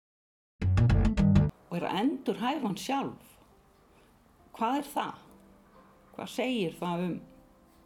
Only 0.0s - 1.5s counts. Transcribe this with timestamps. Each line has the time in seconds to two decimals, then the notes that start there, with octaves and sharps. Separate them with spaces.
0.62 F#2
0.77 A#2 C#3
0.89 F#1 D2
1.05 A3
1.17 G2 D#3
1.35 D2 D3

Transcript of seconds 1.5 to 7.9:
og er að endur hæfa hann sjálf hvað er það? hvað segir það um